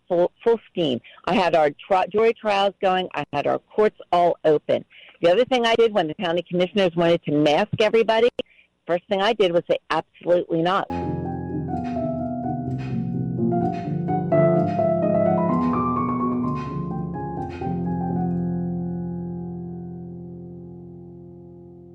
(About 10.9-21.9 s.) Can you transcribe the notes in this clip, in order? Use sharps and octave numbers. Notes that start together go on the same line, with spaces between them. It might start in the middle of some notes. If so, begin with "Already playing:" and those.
Already playing: F2 G#5
C3 D#3
F2 G5
C3 D#3
F#5
E2 F5
C3 D#3 E5
E2 F5
C3 D#3 F#5
C2
A#2 F3
C2
A#2 F3
F5
G2 F#5
D3 F3
G2 F#5
D3 F3 E5
G#2 F5
F3 E5
G#2 D#5
E5
F3 F#5
B5
E2 C6
B2 D6
E2 C#6
C#6
B2 C#6
C#6
D2 C6
C#3 F3
D2 G5
C#3 F3 G#5
F2 G5
C3 F3 G5
F2 G#5
G5
C3 F3
F#5